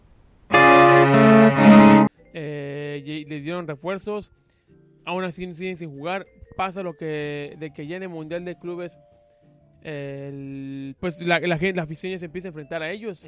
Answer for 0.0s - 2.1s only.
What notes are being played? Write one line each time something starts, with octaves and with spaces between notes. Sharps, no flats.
C#3 F4 G#4 D5
A3
C#3 G#3 A3 D#4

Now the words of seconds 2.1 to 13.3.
Eh, les dieron refuerzos, aún así siguen sin jugar. Pasa lo que de que ya en el Mundial de Clubes, el- pues la, la, la afición ya se empieza a enfrentar a ellos.